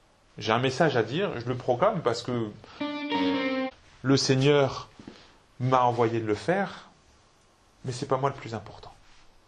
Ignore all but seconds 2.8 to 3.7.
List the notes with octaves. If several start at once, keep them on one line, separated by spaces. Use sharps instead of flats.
D4
C#4 A#4
C4